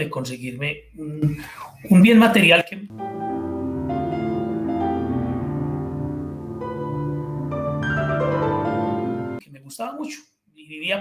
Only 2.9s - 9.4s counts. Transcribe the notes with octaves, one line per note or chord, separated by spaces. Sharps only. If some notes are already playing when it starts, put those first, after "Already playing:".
Already playing: A2
G3 G4 G5
E3
G4 G5
F2
G3
C3
D2
A3 F4 F5
E3
F4 F5
A2
G3
E3
F2 F5
A3 G4 G5
B2
C2
F3
D3
F2
G3
D3
D2
A3
F3
A2
F3 B4 B5
D3
D2
F3
D3
F2
A3 D5 D6
D3
D2 G6
F6
G3 E5 E6
D5 D6
E3
C5 C6
G2 B4 B5
A2 A4 A5
G3
F4 F5
A2
G3
C3